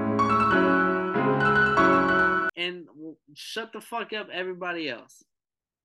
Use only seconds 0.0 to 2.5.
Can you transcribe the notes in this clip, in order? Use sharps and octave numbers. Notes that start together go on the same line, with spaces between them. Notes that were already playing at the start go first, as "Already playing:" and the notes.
Already playing: A2 G#3 C#4 E4
C#6
E6
E6
F#3 C#4 E4 F#6
C#3 G#3 C4
F#6
E6
F#6
E6
F#3 C#4 E4 C#6
E6
F#6
F#6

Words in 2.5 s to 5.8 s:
And shut the fuck up, everybody else.